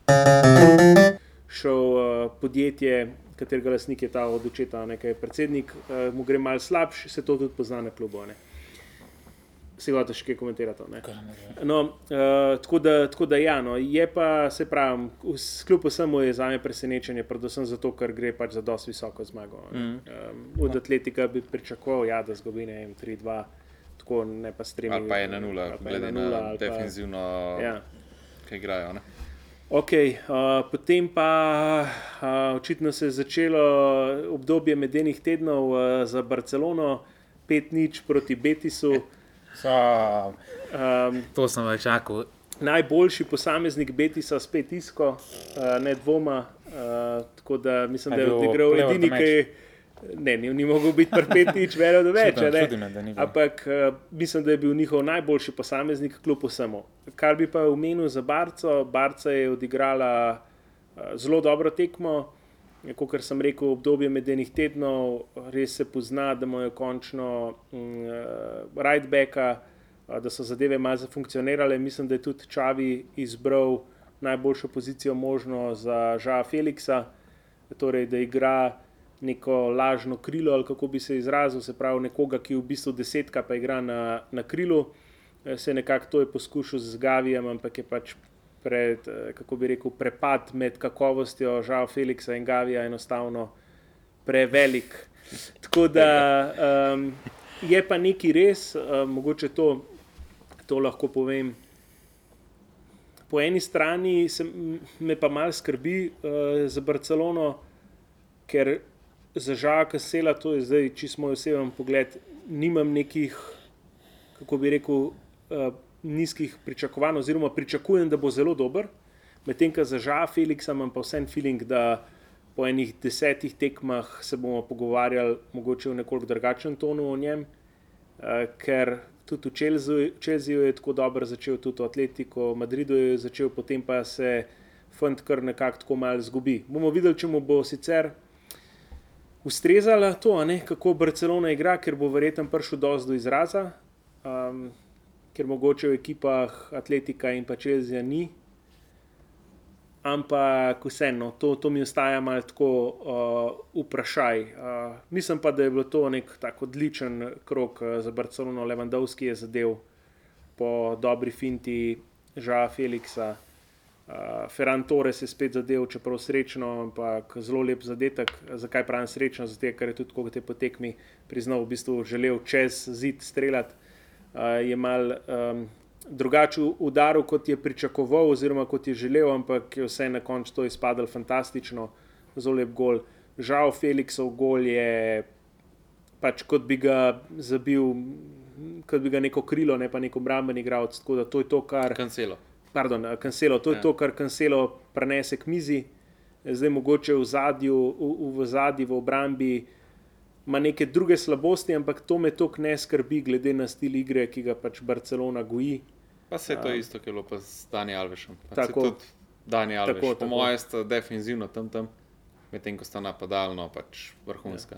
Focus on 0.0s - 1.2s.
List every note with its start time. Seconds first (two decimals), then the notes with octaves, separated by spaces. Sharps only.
0.09 C#3
0.26 C#3
0.44 C3
0.56 F3
0.61 E3
0.79 F3
0.96 G3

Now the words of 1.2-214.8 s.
šel eh, podjetje, katerega lastnik je ta od očeta, nekaj predsednik, eh, mu gre mal slabš, se to tudi pozna na klubu. Ne. Si hočeš še kaj komentirati? Ne? No, uh, tako, da, tako da, ja, no, je pa, se pravi, kljub vsemu je za me presenečenje, predvsem zato, ker gre pač za dosti visoko zmago. Mm. Um, od Atletika bi pričakoval, ja, da zgubi ne vem, 3-2, tako ne pa s 3 Ali pa je na nula, glede na defenzivno, Ja. ki igrajo. Ne? Ok, uh, potem pa uh, očitno se je začelo obdobje medenih tednov uh, za Barcelono, 5-0 proti Betisu. So, Um, to sem več čakal. najboljši posameznik Betisa, spet Isko, uh, ne dvoma. Uh, tako da mislim, da je odigral edini, ki je. Ne, ni, ni mogel biti prpetič, vejo, da več. Čudim, ne. čudi me, da. Ampak uh, mislim, da je bil njihov najboljši posameznik, kljub vsemu. Kar bi pa omenil za Barco, Barca je odigrala uh, zelo dobro tekmo. Kot sem rekel, obdobje medenih tednov, res se pozna, da imajo končno uh, rightbacka, uh, da so zadeve malo zafunkcionirale. Mislim, da je tudi Čavi izbral najboljšo pozicijo možno za Žaa Feliksa, torej da igra neko lažno krilo, ali kako bi se izrazil, se pravi nekoga, ki v bistvu desetka, pa igra na, na krilu. Eh, Se nekako to je poskušal z Gavijem, ampak je pač pred, eh, kako bi rekel, prepad med kakovostjo Žao Felixa in Gavija enostavno prevelik. Tako da um, je pa nekaj res, um, mogoče to, to lahko povem. Po eni strani se, me pa malo skrbi uh, za Barcelono, ker za Žaka Sela, to je zdaj, če smo oseben pogled, nimam nekih, kako bi rekel, uh, nizkih pričakovanj, oziroma pričakujem, da bo zelo dober. Medtem, ko za Žaka Felixa imam pa vsem feeling, da po enih desetih tekmah se bomo pogovarjali, mogoče v nekoliko drugačnem tonu o njem, uh, ker tudi v Čelziju je tako dobro začel, tudi v Atletiku, v Madridu je začel, potem pa se fant kar nekako tako malo zgubi. Bomo videli, če mu bo sicer ustrezala to, ne, kako Barcelona igra, ker bo verjetno prišel dosto do izraza, um, ker mogoče v ekipah Atletika in pa Čelzija ni. Ampak vseeno, to, to mi ostaja malo tako uh, vprašaj. Uh, mislim pa, da je bilo to nek tako odličen krok uh, za Barcelono. Levandovski je zadev po dobri finti Žaja Felixa, uh, Ferran Torres je spet zadev, čeprav srečno, ampak zelo lep zadetek. Zakaj pravim srečno? Zato, ker je tudi, ko te potekmi priznal, v bistvu želel čez zid streljati. Uh, je mal um, drugače udaril, kot je pričakoval, oziroma kot je želel, ampak je vse na koncu to izpadlo fantastično, zelo lep gol. Žal, Felixov gol je pač kot bi ga zabil, kot bi ga neko krilo, ne pa neko obrambeni igralec. Tako da to je to, kar. Kancelo. Pardon, kancelo, to je ja. to, kar kancelo prenese k mizi, zdaj mogoče v zadju, v, v zadju, v obrambi. Ma neke druge slabosti, ampak to me toliko ne skrbi, glede na stil igre, ki ga pač Barcelona goji. Pa se je to isto, ki je bilo pa z Dani Alvešem. Tako, Dani Alveš, tako, po mojem, sta defensivno tam tam, medtem ko sta napadalno pač vrhunska.